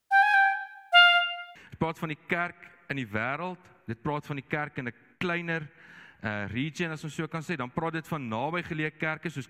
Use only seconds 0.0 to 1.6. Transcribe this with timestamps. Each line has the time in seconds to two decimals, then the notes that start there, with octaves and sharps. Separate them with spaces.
0.11 G5
0.22 G#5
0.34 G5
0.93 F5